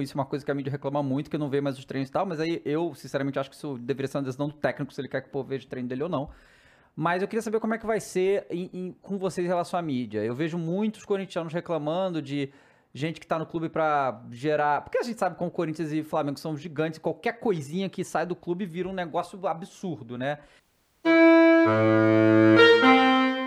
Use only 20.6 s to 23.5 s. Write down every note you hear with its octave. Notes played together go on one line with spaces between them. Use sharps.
E4
A2
A#4
C4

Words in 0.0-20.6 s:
Isso é uma coisa que a mídia reclama muito, que não vê mais os treinos e tal. Mas aí eu, sinceramente, acho que isso deveria ser uma decisão do técnico, se ele quer que o povo veja o treino dele ou não. Mas eu queria saber como é que vai ser em- em- com vocês em relação à mídia. Eu vejo muitos corintianos reclamando de gente que tá no clube pra gerar. Porque a gente sabe como Corinthians e Flamengo são gigantes, qualquer coisinha que sai do clube vira um negócio absurdo, né?